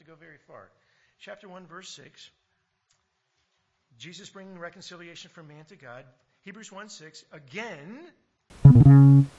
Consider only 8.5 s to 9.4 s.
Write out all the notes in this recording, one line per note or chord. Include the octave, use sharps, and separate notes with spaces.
C#3
B3
A#2
D3
C#3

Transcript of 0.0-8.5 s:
go very far. Chapter 1, verse 6. Jesus bringing reconciliation from man to God. Hebrews 1 6. Again,